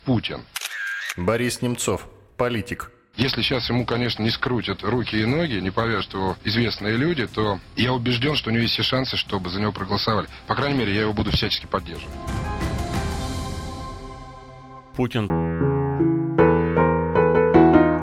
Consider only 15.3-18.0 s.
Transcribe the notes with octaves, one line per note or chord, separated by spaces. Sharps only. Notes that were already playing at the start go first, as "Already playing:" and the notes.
Already playing: E2
C#3
E3
E2 A4 B4
E2 A#4 C5
E2 A4 B4
A4 B4
E2 E4 F#4
D#4 F4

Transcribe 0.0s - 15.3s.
Путин. Борис Немцов, политик. Если сейчас ему, конечно, не скрутят руки и ноги, не повяжут его известные люди, то я убежден, что у него есть все шансы, чтобы за него проголосовали. По крайней мере, я его буду всячески поддерживать. Путин